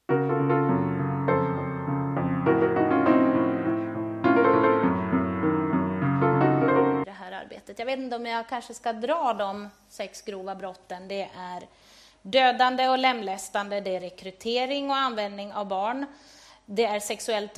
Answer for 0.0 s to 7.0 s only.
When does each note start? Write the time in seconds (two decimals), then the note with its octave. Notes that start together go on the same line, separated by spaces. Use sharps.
0.09 C#3 F#4 A#4
0.29 F4 A4
0.39 C#3
0.49 F4 A4
0.69 F#2
0.99 C#3
1.28 F2 A4 C5
1.57 F2
1.87 C#3
2.17 F2
2.46 A2 F#4 A#4
2.61 F#4 A#4
2.76 A2 D#4 F#4
2.91 C#4 F4
3.06 A2 C4 D#4
3.35 A2
3.65 A2
3.95 A2
4.24 A2 C#4 F4
4.36 A#4
4.44 A4 C5
4.53 A2
4.63 A4 C5
4.83 F#2
5.13 F#2
5.43 D#3
5.73 F#2
6.02 C#3
6.21 F4 A4
6.32 C#3
6.41 D#4 F#4
6.61 C#3 A#4
6.68 C5
6.75 F#4 A#4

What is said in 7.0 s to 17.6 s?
det här arbetet. Jag vet inte om jag kanske ska dra de sex grova brotten. Det är dödande och lemlästande, det är rekrytering och användning av barn, det är sexuellt